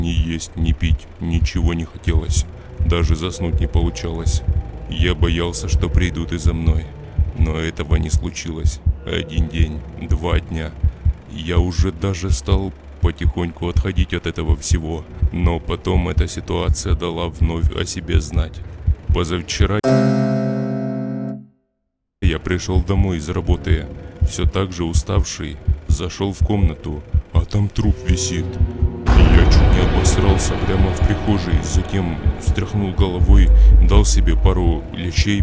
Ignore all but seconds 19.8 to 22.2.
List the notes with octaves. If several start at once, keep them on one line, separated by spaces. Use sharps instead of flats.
C#2 C3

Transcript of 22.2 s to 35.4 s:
я пришел домой из работы, все так же уставший, зашел в комнату, а там труп висит. Я чуть не обосрался прямо в прихожей, затем встряхнул головой, дал себе пару лечей,